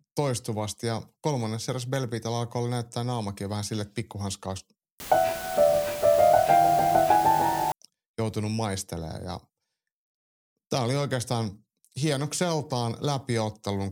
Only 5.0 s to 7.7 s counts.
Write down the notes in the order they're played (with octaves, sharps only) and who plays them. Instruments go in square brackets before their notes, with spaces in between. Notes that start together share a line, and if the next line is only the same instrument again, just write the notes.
[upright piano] E5 F#5
D5 E5
D5
D5 E5
D#5 F5
E5 F#5
F5 G5
F5 G5
F5 G5
E5 F#5
F#5 G#5
G5 A5
G#5 A#5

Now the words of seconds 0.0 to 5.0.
toistuvasti. Ja kolmannessa eräs Belbiitalla alkoi näyttää naamakin vähän sille, että pikkuhanskaa